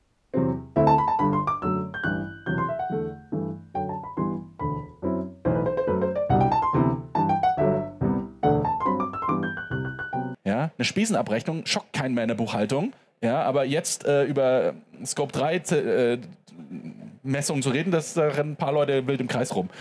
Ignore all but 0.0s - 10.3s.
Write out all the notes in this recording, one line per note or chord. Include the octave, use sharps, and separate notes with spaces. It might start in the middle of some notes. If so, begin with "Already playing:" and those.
E2 C3 F#3 C4
D2 D3 A3 C4 E4 E5
A5
B5
A5
G1 G2 D3 B5
C6
D6
F#2 D3 F#3 A3 E6
G6
A1 G2 E3 F#6
E1 E2 C3 F#3 G6
C6
E5
F#5
E2 D3 A3
G2 E3 A3
F#2 D3 F#3 G5
A5
B5
A1 G2 E3 G3 B3 C6
E1 D2 D3 B5
F#2 F#3 C4 E4
B1 A2 E3 C5
B4
C5
C5
F#2 F#3 A3 B4
C5
D5
C2 B2 G3 D4 F#5
G5
A5
C6
D2 C3 E3 B3 E4
G2 E3 G3 A5
G5
F#5
G1 G2 D3 F#3 E5
C2 C3 G3 B3
E1 D2 D3 A3 D4 F#5
A5
C6
G2 F#3 C4 B5
D6
E6
C6
G2 E3 G3 B3 D6
G6
F#6
C2 C3 G3 F#6
F#6
F#6
C3 F#3 B3 G5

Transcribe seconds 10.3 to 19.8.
Ja? Eine Spesenabrechnung schockt keinen mehr in der Buchhaltung. Ja, aber jetzt äh, über Scope 3 äh, Messungen zu reden, das da rennen ein paar Leute wild im Kreis rum.